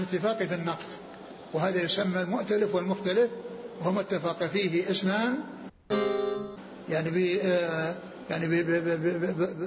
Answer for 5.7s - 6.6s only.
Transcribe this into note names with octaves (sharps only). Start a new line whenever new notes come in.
G#3 C4 G4 F5 C6